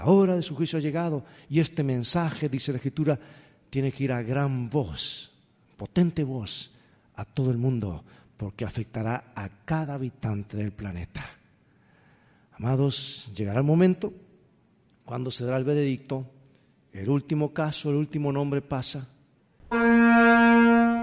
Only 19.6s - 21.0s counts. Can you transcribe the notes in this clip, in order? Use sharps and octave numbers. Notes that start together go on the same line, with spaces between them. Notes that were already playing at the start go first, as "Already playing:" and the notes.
A#3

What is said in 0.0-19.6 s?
hora de su juicio ha llegado y este mensaje, dice la Escritura, tiene que ir a gran voz, potente voz, a todo el mundo, porque afectará a cada habitante del planeta. Amados, llegará el momento cuando se dará el veredicto, el último caso, el último nombre pasa.